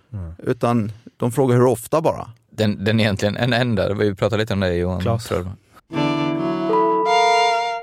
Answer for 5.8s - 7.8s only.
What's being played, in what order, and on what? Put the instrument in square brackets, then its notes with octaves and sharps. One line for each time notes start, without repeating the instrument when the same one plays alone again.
[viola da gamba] E2 D3 D5 [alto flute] E4
[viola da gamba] F#3
[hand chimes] A4 B5
[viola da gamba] A#4 [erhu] F5 [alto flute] A#5